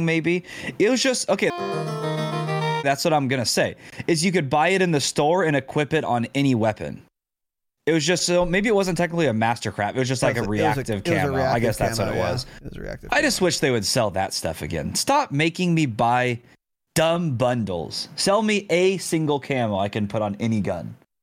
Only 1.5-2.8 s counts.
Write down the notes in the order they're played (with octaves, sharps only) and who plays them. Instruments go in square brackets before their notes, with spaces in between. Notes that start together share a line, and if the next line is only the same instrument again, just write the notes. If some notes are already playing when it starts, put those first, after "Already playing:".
Already playing: [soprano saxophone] F4
[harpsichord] G2
D#3
A3
[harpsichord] D#3 [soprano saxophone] D#4
[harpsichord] A3 [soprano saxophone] D#4
[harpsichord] D#3 [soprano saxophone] F4
[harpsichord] D#3 [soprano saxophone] G4
[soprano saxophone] A#4